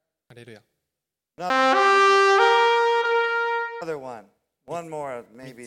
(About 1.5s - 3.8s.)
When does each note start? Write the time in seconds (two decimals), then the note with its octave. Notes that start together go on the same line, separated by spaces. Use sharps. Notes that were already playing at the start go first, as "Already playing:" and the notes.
Already playing: C4
1.74 G4
2.39 A#4
3.03 A#4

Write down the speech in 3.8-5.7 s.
One more, maybe.